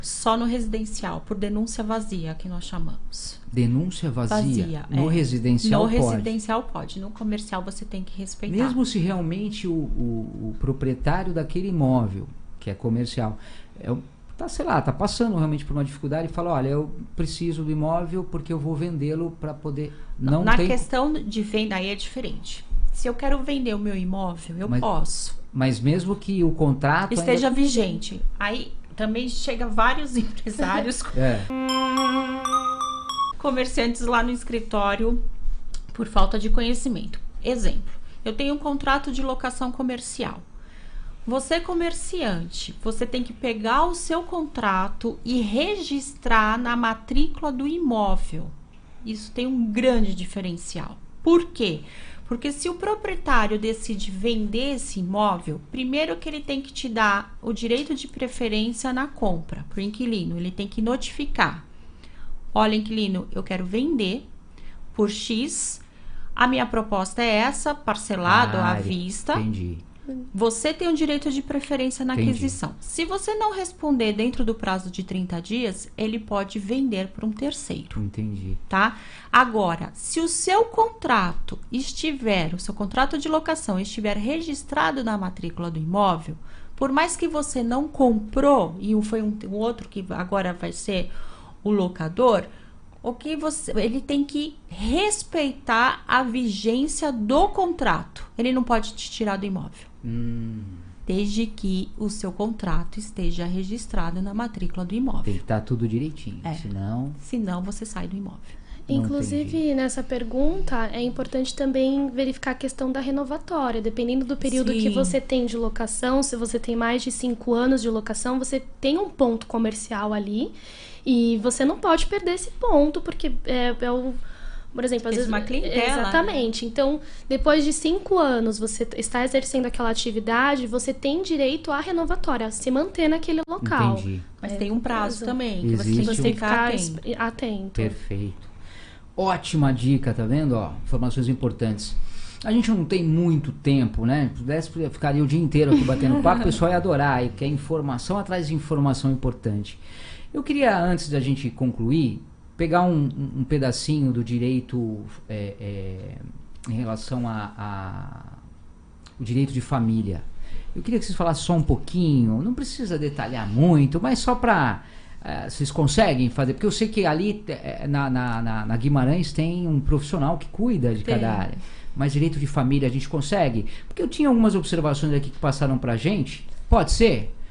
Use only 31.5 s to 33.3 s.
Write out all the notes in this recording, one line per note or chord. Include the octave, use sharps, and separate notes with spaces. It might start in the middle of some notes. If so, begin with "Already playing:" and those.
Already playing: C4
C6
C#6
D6
D#6
D6
C#6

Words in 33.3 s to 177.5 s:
comerciantes lá no escritório por falta de conhecimento. Exemplo, eu tenho um contrato de locação comercial. Você comerciante, você tem que pegar o seu contrato e registrar na matrícula do imóvel. Isso tem um grande diferencial. Por quê? Porque se o proprietário decide vender esse imóvel, primeiro que ele tem que te dar o direito de preferência na compra para o inquilino, ele tem que notificar. Olha, inquilino, eu quero vender por X. A minha proposta é essa, parcelado Ah, à vista. Entendi. Você tem o direito de preferência na Entendi. aquisição. Se você não responder dentro do prazo de 30 dias, ele pode vender para um terceiro, Entendi. tá? Agora, se o seu contrato estiver, o seu contrato de locação estiver registrado na matrícula do imóvel, por mais que você não comprou e foi um, o outro que agora vai ser o locador, o que você, ele tem que respeitar a vigência do contrato. Ele não pode te tirar do imóvel Hum, desde que o seu contrato esteja registrado na matrícula do imóvel. tem que estar tudo direitinho, É. senão Senão você sai do imóvel. Inclusive, nessa pergunta, é importante também verificar a questão da renovatória. Dependendo do período que Sim. você tem de locação, se você tem mais de cinco anos de locação, você tem um ponto comercial ali. E você não pode perder esse ponto, porque é, é o. Por exemplo, às vezes. uma clientela, né? Exatamente. Então, depois de cinco anos, você está exercendo aquela atividade, você tem direito à renovatória, a se manter naquele local. entendi. Mas É, tem um prazo também, que você Existe tem Você que tem que ficar atento. atento. Perfeito. Ótima dica, tá vendo? Ó, informações importantes. A gente não tem muito tempo, né? Se pudesse, ficaria o dia inteiro aqui batendo papo, o pessoal ia adorar, e quer informação atrás de informação importante. Eu queria, antes da gente concluir, pegar um, um- pedacinho do direito é, é, em relação a, a o direito de família. Eu queria que vocês falassem só um pouquinho, não precisa detalhar muito, mas só para vocês conseguem fazer, porque eu sei que ali eh, na, na, na- na Guimarães tem um profissional que cuida de Tem. cada área. Mas direito de família a gente consegue? Porque eu tinha algumas observações aqui que passaram pra gente. Pode ser?